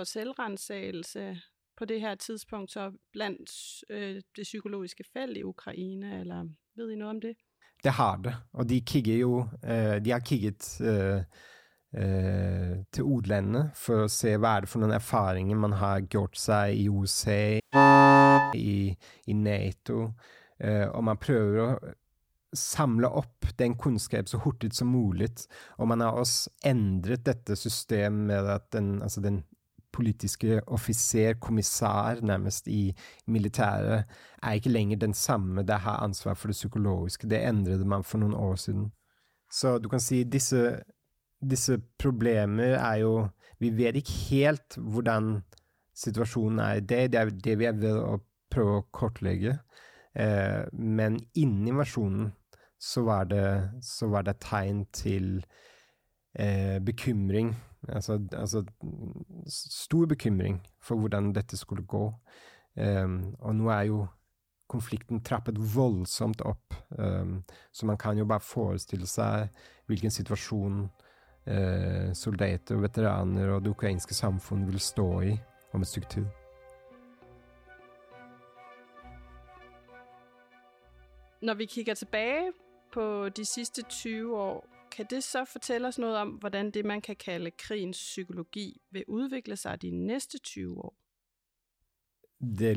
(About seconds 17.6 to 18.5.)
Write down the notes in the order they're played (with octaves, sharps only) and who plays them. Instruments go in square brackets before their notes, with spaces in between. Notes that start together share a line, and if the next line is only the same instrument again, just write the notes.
[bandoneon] C#3 [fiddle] A5